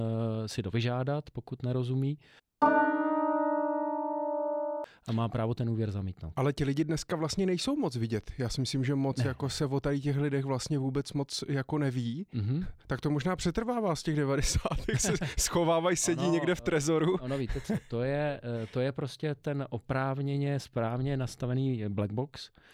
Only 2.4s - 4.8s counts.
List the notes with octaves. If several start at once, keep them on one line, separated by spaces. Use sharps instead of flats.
D4 D#4